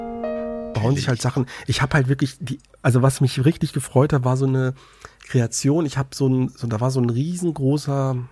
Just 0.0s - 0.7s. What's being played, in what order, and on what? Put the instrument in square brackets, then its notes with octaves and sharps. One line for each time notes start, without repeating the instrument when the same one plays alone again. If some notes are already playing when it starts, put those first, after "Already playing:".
Already playing: [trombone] A#3 [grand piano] G#4 F5
[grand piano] D#5